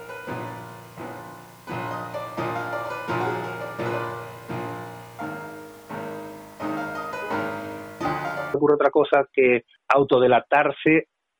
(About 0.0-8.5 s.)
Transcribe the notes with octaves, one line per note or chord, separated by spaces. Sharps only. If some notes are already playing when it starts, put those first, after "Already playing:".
Already playing: A#1 A#4
B4
A#1 A#2 F3 B3
A#1 A#2 F3 B3
A#1 A#2 F3 B3 B4
D#5
D5
A#1 A#2 F3 A#3 D#5
F5
D5
D5
B4
A#1 A#2 F3 A#3 A#4
F#4
G#4
A#4
D5
A#1 A#2 F3 A#3 D5
B4
D5
A#1 A#2 F3 A#3
G#1 G#2 D#3 A#3 F5
G#1 G#2 D#3 A#3
G#1 G#2 D#3 A#3 D#5
F5
D#5
B4
G#4
G#1 G#2 D#3 A#3 A#4
D2 D3 F3 D#5
F5
D5